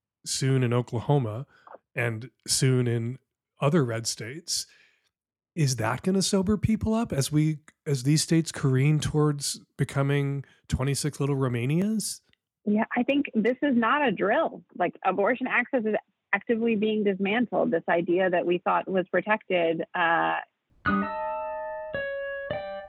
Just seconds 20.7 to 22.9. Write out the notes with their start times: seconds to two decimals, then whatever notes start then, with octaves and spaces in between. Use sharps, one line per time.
20.86 G3 D4 D#6 F#6
21.02 D#5 A5 E6
21.94 C#5
22.51 D5 G5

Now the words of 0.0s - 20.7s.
soon in Oklahoma and soon in other red states. Is that going to sober people up as we as these states careen towards becoming 26 little Romanias? Yeah, I think this is not a drill. Like abortion access is actively being dismantled. This idea that we thought was protected, uh,